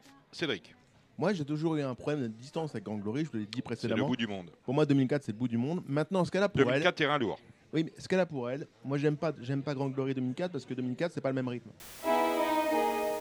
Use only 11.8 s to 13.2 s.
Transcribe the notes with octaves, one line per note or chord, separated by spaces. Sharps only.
B3 D#4 E4 G#4 E5
D#4 D#5
A#3 D#4 G#4